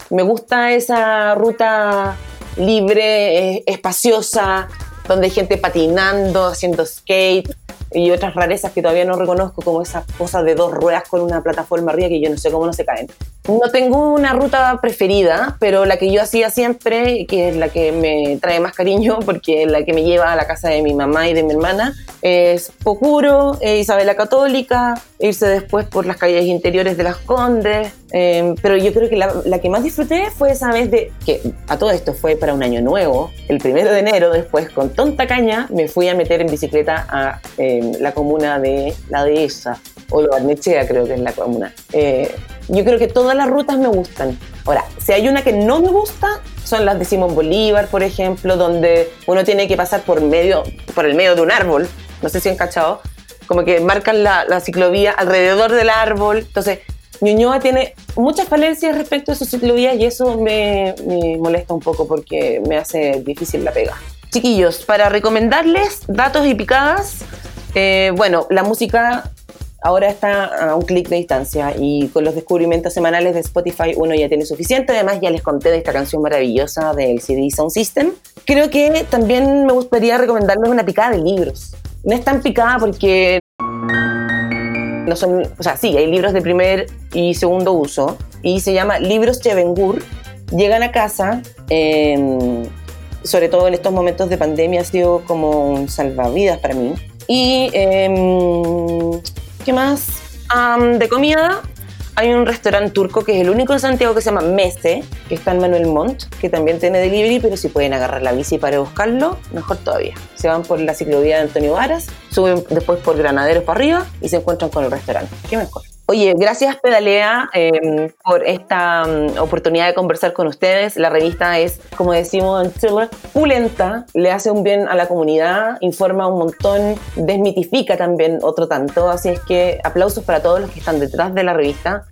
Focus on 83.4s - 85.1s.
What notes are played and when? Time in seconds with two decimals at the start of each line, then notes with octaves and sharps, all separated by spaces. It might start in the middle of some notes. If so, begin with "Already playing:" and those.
83.60 A#2 C#6
83.83 A#2
83.89 A#6
83.94 G6
84.05 A#2
84.29 A#2 A#6
84.51 A#2 C#7
84.75 D4 D7